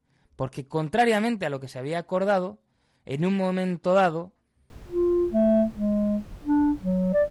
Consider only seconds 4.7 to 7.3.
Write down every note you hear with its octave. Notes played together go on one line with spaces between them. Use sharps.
F4
A3
G#3
D4
F#3
D5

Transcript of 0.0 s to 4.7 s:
Porque contrariamente a lo que se había acordado, en un momento dado,